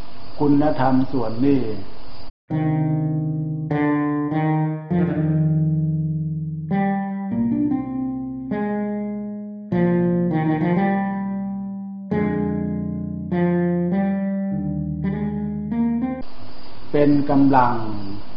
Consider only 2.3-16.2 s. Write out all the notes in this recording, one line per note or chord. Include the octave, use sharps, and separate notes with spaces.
D2 C3 D#3
D3
D#3
F2 D3 F3
D#3
D3
D#3
G3
C2 A#2 A#3
D4
C4
G#3
C2 A#2 F3
D#3
D#3
F3
G3
F2 D3 G#3
F3
G3
D#2 D3
G3
G#3
A#3
C4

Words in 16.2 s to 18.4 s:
เป็นกำลัง